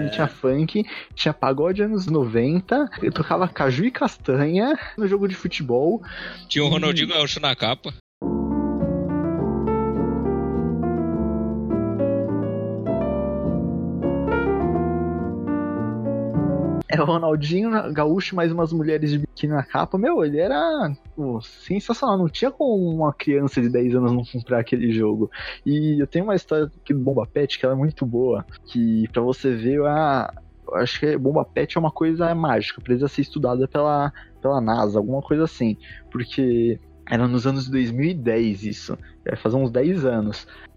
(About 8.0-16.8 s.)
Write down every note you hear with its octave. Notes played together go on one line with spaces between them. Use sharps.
C#2 C#3 F3 A3
D4
F2 D3 F3 C#4
D4
E4
C#2 C#3 F3 A3 G4
A4
C#2 C#3 F3 A#3 A4
G4
E2 E3 A#3
F4
E4
D2 D3 F3 A3
A2 G3 A#3 E4
C#4
A2 E3 G3 A#3 D4
C#5
C#2 C#3 G3 A#3 E5
D5
F2 C#3 E3 A#3
C#2 C#3 F3 C#5
A4
A#4
G4
E2 E3 A#3 F4
F4
G2 F3 A#3
D4
A#2 A3
C#4
F2 D3 G3 D4
C#4
E4